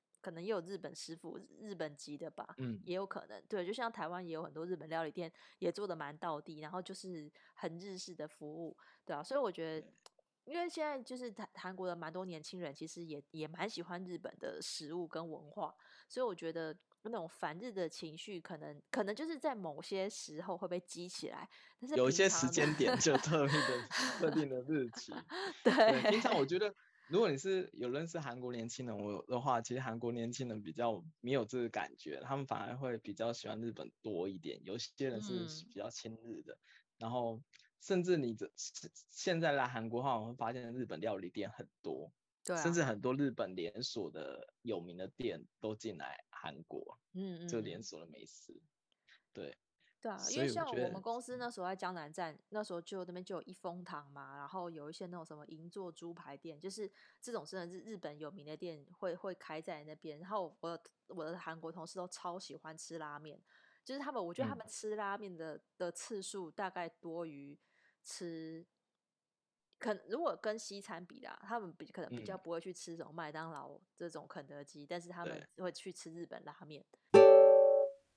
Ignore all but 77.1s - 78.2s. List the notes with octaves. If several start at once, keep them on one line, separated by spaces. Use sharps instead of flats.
G4 A4 C#5 D5